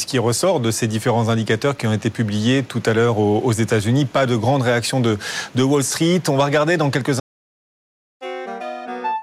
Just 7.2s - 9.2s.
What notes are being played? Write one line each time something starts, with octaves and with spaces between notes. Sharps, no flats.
C4 F#4
G3 A#3
B3 F4 D#5
F#3 A#3 B3
A5